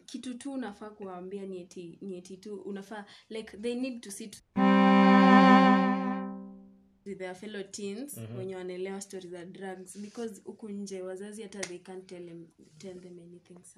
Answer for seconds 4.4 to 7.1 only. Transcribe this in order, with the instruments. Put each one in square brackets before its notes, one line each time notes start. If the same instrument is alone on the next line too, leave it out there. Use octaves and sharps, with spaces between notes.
[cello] G3 C4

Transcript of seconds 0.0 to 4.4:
Kitu tu unafaa kuwaambia nieti nieti ni eti tu unafaa like they need to sit